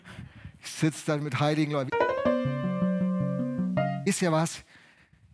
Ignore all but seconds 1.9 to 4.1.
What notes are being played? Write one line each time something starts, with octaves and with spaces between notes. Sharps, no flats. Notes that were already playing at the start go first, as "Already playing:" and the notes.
A#4
B4
C5
C#5
B3 C5 D5
C#3
F#3
F#3
F#3
C#3
B3
F#3
C#3 D#5 F5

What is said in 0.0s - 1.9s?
Ich sitze dann mit heiligen Leuten.